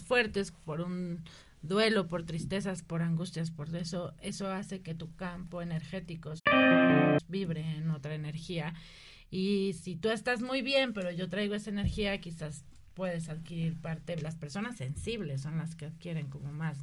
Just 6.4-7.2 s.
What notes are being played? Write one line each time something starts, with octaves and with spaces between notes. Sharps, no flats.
D5
C4 D#5
F3
D3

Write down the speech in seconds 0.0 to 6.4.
fuertes, por un duelo, por tristezas, por angustias, por eso, eso hace que tu campo energético